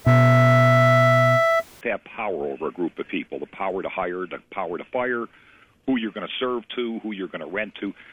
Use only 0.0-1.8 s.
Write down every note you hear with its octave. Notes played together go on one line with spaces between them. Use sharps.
B2 E5